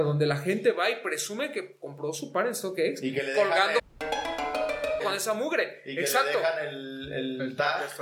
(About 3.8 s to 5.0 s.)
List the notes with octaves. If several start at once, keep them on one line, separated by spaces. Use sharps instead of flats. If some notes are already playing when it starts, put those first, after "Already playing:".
D#3
G#5
E4
D3
D#5
D5
D#5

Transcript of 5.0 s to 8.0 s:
el- con esa mugre. Y que Exacto. le dejan el, el, El tag